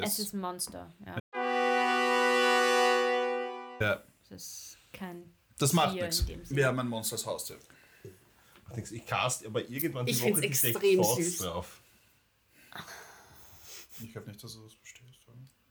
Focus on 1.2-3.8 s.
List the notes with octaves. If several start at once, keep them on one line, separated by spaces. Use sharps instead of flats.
B3 F#4 G4 B4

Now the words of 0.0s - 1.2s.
Es ist ein Monster. Ja.